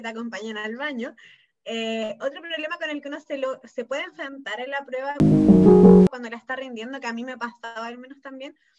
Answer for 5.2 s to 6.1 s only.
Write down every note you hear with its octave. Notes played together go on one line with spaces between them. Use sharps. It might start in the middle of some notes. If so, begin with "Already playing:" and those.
Already playing: G#1
D#3
F#2
F#2 F#4 G#4
F#3 G#4 A#4